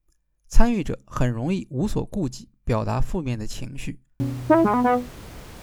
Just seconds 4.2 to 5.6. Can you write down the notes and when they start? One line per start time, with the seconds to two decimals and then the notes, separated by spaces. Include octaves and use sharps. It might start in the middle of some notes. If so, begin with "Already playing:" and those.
Already playing: B2 C#4
4.50 D#4
4.54 E4
4.64 G#3
4.74 B3
4.84 B3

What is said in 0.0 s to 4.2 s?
参与者很容易无所顾忌，表达负面的情绪